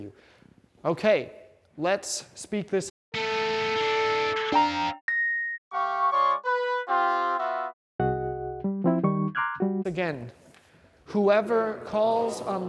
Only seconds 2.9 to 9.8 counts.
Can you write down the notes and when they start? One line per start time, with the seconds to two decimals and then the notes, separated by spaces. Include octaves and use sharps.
3.15 A3 B3 A4
3.76 E3 D4
4.52 C4 D4 F5 G5 A#5
5.08 A#6
5.72 A3 G4 F5 C#6
6.12 G#3 F4 C#5 D5 C6 C#6
6.45 B4
6.88 C4 F4 G4
7.38 B3 F4 F#4 E5
8.00 C2 F#4 G#4 D#5 F#5
8.64 G3
8.84 F3 C4 E4
9.03 D#3 G3 D#4 C#6
9.35 A#5 C6 D6 F6 F#6 G#6
9.60 G3 F#4